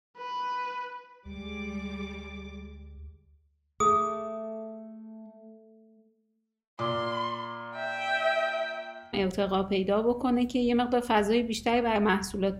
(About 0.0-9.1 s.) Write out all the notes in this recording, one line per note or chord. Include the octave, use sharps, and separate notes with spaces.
B4
D2 G3 G#3 D6
A3 G#4 D#6
A#2 C6 D6
E5 G5